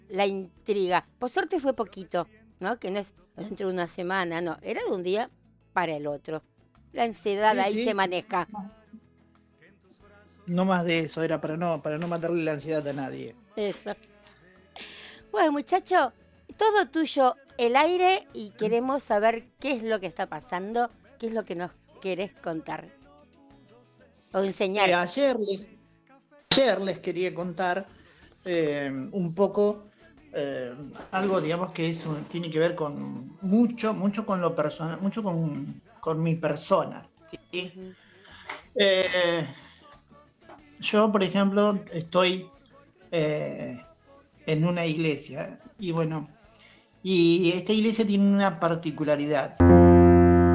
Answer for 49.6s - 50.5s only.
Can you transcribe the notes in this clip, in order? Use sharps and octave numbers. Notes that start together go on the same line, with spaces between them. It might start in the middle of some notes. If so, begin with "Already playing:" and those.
Already playing: F2
F3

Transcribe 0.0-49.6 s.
la intriga. Por suerte fue poquito, ¿no? Que no es dentro de una semana, no, era de un día para el otro. La ansiedad Sí, ahí sí. se maneja. No más de eso, era para no, para no matarle la ansiedad a nadie. Eso. Bueno, muchacho, todo tuyo el aire y queremos saber qué es lo que está pasando, qué es lo que nos querés contar. O enseñar. Eh, ayer, les, ayer les quería contar eh, un poco eh, algo, digamos, que es tiene que ver con mucho, mucho con lo personal, mucho con, con mi persona. ¿sí? Yo, por ejemplo, estoy en una iglesia y bueno, y esta iglesia tiene una particularidad,